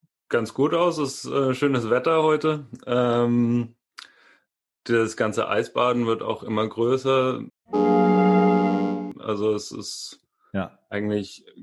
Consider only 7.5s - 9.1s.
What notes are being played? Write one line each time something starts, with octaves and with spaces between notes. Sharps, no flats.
G2 F#3 A#3 G#4 F5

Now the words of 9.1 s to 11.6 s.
Also es ist ja eigentlich,